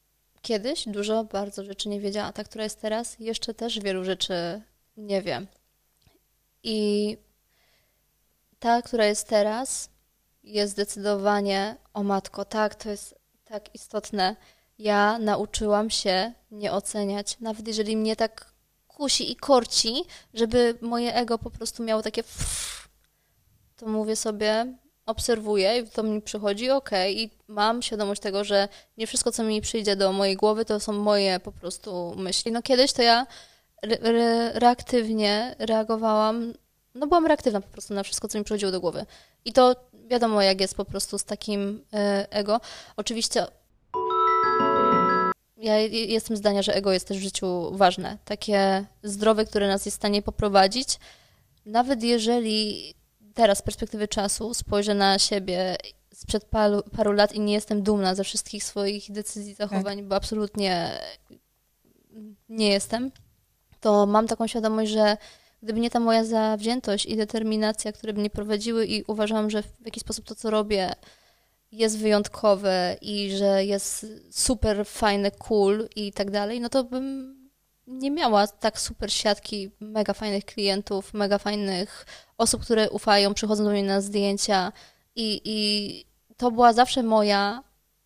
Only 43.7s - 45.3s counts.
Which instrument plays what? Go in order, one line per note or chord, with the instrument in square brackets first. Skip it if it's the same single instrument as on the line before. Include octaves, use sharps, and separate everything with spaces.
[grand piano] F#4 A4 [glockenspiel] B5
[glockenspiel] E6
B6
[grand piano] F#4 A4 [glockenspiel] G#6
[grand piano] A3 C#4 [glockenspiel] B5
[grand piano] G#3 B3 [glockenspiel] E6
[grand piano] F#3 A3 [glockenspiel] B6
[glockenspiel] G#6